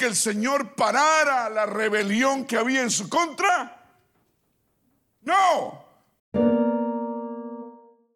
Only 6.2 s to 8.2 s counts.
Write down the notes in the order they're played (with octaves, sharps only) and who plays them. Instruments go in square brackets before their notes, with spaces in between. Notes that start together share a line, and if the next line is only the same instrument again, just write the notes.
[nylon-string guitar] A#3 B3 D5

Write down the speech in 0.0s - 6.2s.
el Señor parara la rebelión que había en su contra? No,